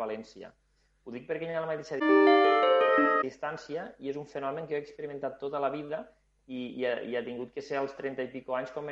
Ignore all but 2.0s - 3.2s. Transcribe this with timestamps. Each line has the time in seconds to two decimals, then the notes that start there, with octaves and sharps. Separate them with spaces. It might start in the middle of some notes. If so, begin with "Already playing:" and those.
Already playing: D#4 D5
2.09 G4
2.27 F5
2.45 A4
2.63 C5
2.80 A4 D#5
2.98 D4